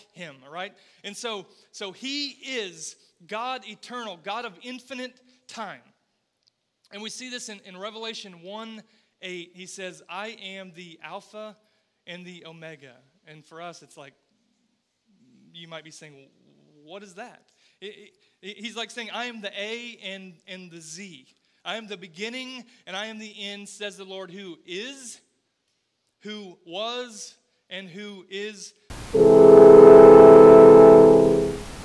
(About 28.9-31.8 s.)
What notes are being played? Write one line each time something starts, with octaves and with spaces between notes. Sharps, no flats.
C3 E3 G#3 G#4 A4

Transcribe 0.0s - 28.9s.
him, all right? And so, so he is God eternal, God of infinite time. And we see this in, in Revelation 1 8. He says, I am the Alpha and the Omega. And for us, it's like, you might be saying, what is that? It, it, he's like saying, I am the A and, and the Z. I am the beginning and I am the end, says the Lord, who is, who was, and who is